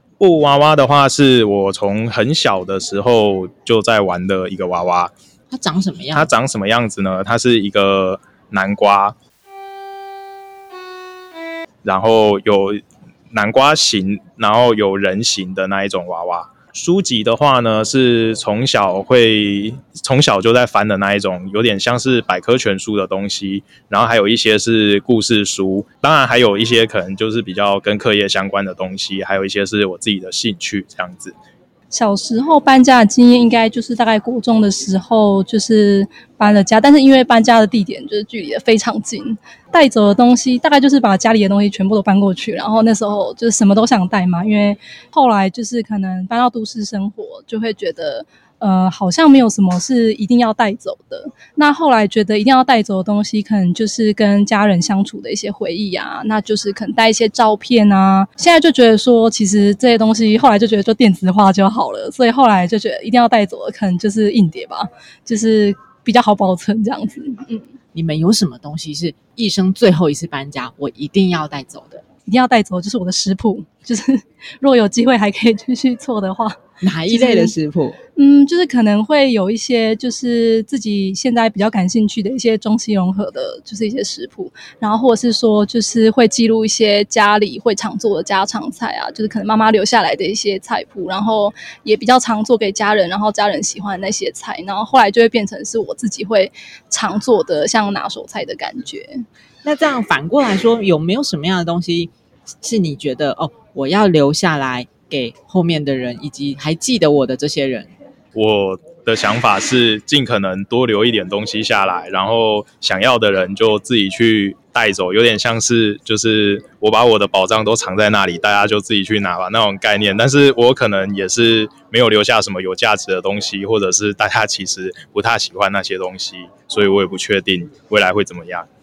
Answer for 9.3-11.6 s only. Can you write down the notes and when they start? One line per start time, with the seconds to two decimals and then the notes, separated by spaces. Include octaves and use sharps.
9.45 G4
10.71 F#4
11.34 E4